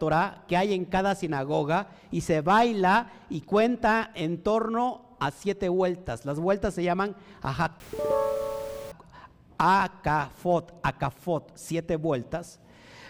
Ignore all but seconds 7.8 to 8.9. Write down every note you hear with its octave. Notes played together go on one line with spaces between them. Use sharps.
A4
D5
A4
C#5